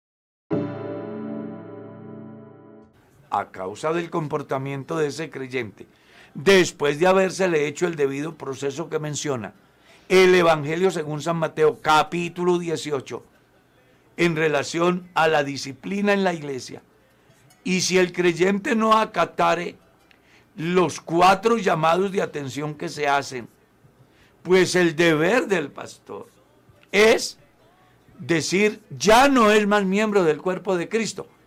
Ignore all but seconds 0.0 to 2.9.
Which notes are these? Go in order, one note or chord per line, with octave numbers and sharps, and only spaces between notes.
A2 C#3 F3 G3 A3 D4